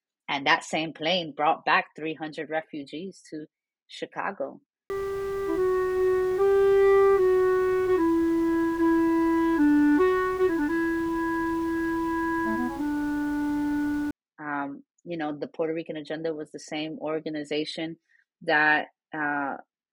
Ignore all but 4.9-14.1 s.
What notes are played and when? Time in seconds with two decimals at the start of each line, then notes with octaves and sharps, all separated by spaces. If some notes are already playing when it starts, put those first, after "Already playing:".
Already playing: G4
5.47 E4
5.57 F#4
6.38 G4
7.18 F#4
7.87 F#4
7.98 E4
8.79 E4
9.58 D4
9.98 F#4
10.39 F#4
10.49 E4
10.58 D4
10.68 E4
12.46 A3
12.57 B3
12.68 C#4
12.78 D4